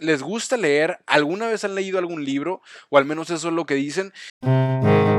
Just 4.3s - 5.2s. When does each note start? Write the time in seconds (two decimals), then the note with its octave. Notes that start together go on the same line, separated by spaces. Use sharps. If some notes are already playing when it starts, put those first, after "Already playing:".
4.44 C3
4.82 G#2 D#3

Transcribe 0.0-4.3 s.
les gusta leer, alguna vez han leído algún libro, o al menos eso es lo que dicen,